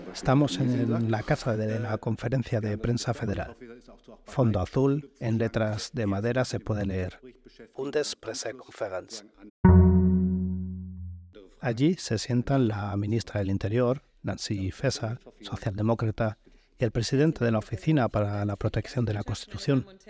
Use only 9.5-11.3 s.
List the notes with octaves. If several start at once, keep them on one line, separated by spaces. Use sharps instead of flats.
F2 F#3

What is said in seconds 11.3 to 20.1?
Allí se sientan la ministra del Interior, Nancy Faeser, socialdemócrata, y el presidente de la Oficina para la Protección de la Constitución,